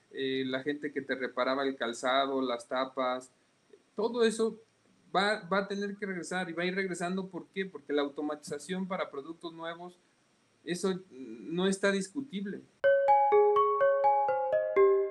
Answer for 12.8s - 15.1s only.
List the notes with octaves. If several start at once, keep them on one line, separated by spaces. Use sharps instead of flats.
C#5
G#5
G#4
C#6
C#5
G#5
C5
D#5
G4